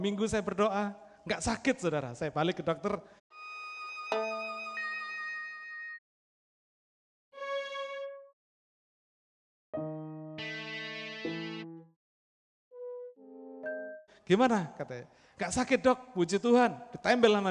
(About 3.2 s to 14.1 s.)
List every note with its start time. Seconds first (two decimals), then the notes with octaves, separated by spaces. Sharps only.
3.35 D#6
4.12 A3
4.77 A#6
7.37 C#5
9.74 D#3 D#5
10.38 A3
11.25 E3
12.73 B4
13.19 G#3 C4 A4
13.63 D#5 G6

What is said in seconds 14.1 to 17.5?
gimana katanya. Nggak sakit dok, puji Tuhan, ditembel sama